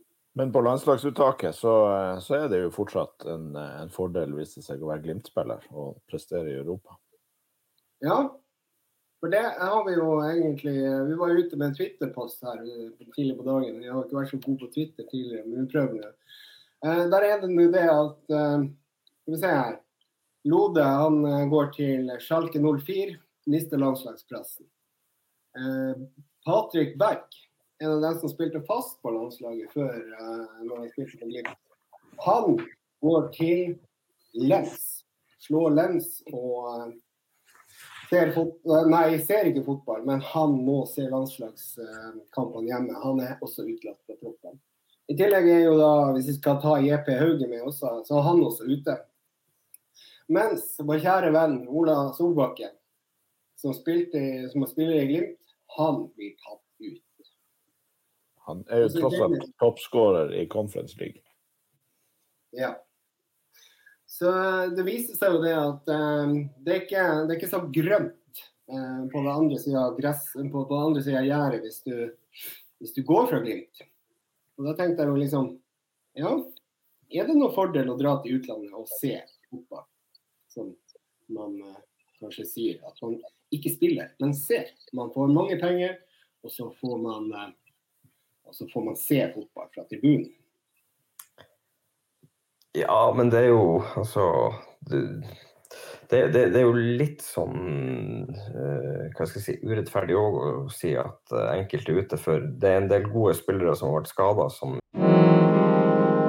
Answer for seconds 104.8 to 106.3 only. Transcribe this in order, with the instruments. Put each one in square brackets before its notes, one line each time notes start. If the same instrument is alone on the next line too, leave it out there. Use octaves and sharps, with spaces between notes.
[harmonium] D#3 G#3 C4 [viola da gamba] E3 F#3
[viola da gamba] F3 G3